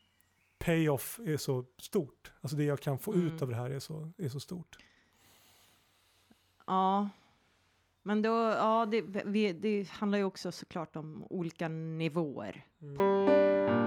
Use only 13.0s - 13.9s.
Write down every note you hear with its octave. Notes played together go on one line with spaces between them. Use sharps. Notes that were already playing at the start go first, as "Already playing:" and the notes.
Already playing: G3
D4
A#2